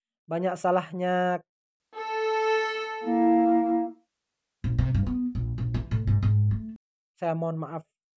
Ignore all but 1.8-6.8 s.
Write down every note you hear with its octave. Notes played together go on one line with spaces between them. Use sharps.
A4
A#3 E4
A#1
C3
G2
B3
A#1
A#1
E3
A2
G#2
G#2
A3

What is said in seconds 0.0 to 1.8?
banyak salahnya